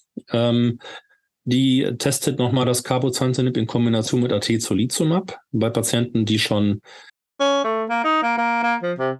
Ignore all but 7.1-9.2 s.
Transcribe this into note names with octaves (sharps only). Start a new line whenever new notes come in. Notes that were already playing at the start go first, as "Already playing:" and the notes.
C#4
A3
A#3
D#4
A#3
A#3
A#3
F3
C3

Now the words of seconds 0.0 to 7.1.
Ähm, die testet nochmal das Carbozantinib in Kombination mit Atezolizumab bei Patienten, die schon